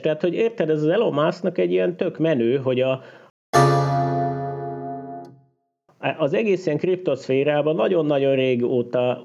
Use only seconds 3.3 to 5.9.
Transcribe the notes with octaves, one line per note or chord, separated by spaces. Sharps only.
F2 C#3 D5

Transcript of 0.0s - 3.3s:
tehát hogy érted, ez az Elon Musknak egy ilyen tök menő, hogy a,